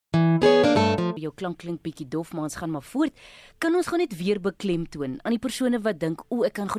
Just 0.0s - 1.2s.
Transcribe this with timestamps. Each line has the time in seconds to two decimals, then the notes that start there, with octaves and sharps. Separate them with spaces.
0.14 E3
0.42 B3 G#4 C5 C#5
0.64 A#3 D4
0.75 G2 A3 A4
0.98 F3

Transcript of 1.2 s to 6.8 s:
Jou klank klink bietjie dof, maar ons gaan maar voort. Kan ons gou net weer beklemtoon aan die persone wat dink, "O, ek kan gou